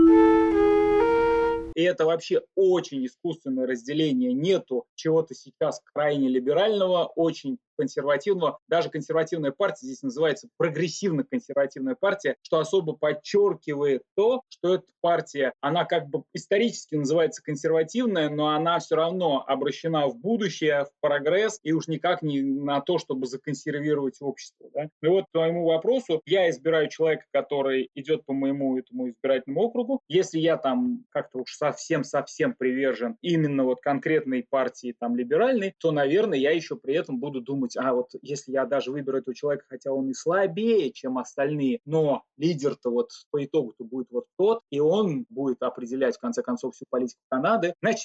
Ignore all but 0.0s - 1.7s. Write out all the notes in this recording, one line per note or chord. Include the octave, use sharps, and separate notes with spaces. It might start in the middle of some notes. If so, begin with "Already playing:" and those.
Already playing: E4
A4
G#4
A#4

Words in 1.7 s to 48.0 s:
И это вообще очень искусственное разделение. Нету чего-то сейчас крайне либерального, очень консервативного, даже консервативная партия здесь называется прогрессивно-консервативная партия, что особо подчеркивает то, что эта партия, она она как бы исторически называется консервативная, но она все равно обращена в будущее, в прогресс, и уж никак не на то, чтобы законсервировать общество. Да? И вот твоему вопросу, я избираю человека, который идет по моему этому избирательному округу. Если я там как-то уж совсем-совсем привержен именно вот конкретной партии там либеральной, то, наверное, я еще при этом буду думать, а вот если я даже выберу этого человека, хотя он и слабее, чем остальные, но лидер-то вот по итогу-то будет вот тот, и он будет определять, в конце концов, всю политику Канады, значит,